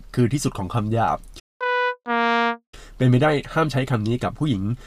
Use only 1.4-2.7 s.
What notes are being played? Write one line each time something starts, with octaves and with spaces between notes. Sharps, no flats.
B4
A#3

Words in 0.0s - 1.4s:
คือที่สุดของคำหยาบ